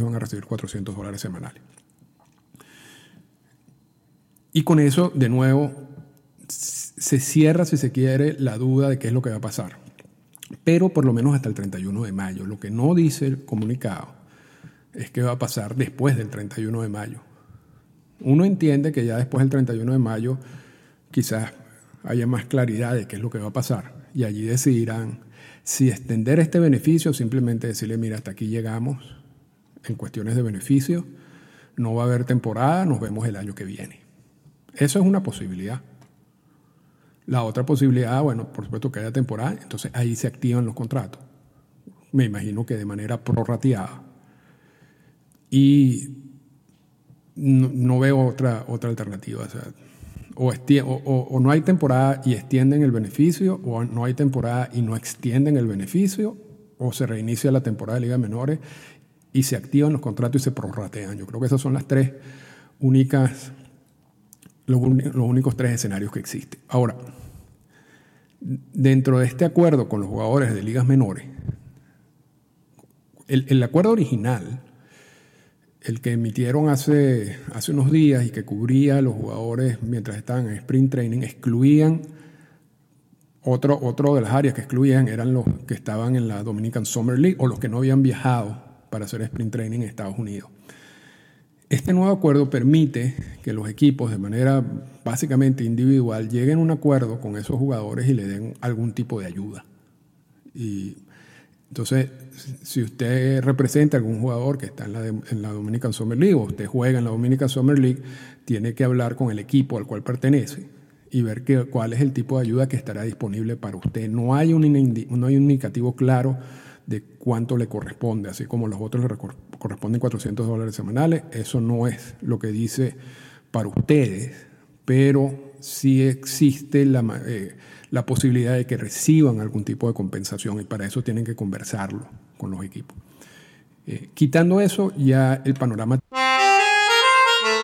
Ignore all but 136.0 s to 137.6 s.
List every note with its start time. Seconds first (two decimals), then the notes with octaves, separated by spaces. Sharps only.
136.14 C4
136.38 G4
136.59 G#4
136.89 A#4
137.02 C5
137.26 A#4
137.43 A3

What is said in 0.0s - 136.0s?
van a recibir 400 dólares semanales. Y con eso, de nuevo, se cierra, si se quiere, la duda de qué es lo que va a pasar. Pero por lo menos hasta el 31 de mayo. Lo que no dice el comunicado es qué va a pasar después del 31 de mayo. Uno entiende que ya después del 31 de mayo quizás haya más claridad de qué es lo que va a pasar. Y allí decidirán si extender este beneficio simplemente decirle, mira, hasta aquí llegamos en cuestiones de beneficio, no va a haber temporada, nos vemos el año que viene. Eso es una posibilidad. La otra posibilidad, bueno, por supuesto que haya temporada, entonces ahí se activan los contratos. Me imagino que de manera prorrateada. Y no, veo otra, otra alternativa. O, o, no hay temporada y extienden el beneficio, o no hay temporada y no extienden el beneficio, o se reinicia la temporada de ligas menores y se activan los contratos y se prorratean. Yo creo que esas son las tres únicas los, únicos tres escenarios que existen. Ahora, dentro de este acuerdo con los jugadores de ligas menores, el, acuerdo original, el que emitieron hace, hace unos días y que cubría a los jugadores mientras estaban en sprint training, excluían otro, otro de las áreas que excluían eran los que estaban en la Dominican Summer League o los que no habían viajado para hacer sprint training en Estados Unidos. Este nuevo acuerdo permite que los equipos de manera básicamente individual lleguen a un acuerdo con esos jugadores y le den algún tipo de ayuda. Y entonces, si usted representa a algún jugador que está en la, en la Dominican Summer League o usted juega en la Dominican Summer League, tiene que hablar con el equipo al cual pertenece y ver cuál es el tipo de ayuda que estará disponible para usted. No hay un, no hay un indicativo claro de cuánto le corresponde, así como los otros le corresponden 400 dólares semanales. Eso no es lo que dice para ustedes, pero sí existe la, eh, la posibilidad de que reciban algún tipo de compensación y para eso tienen que conversarlo con los equipos. Eh, quitando eso, ya el panorama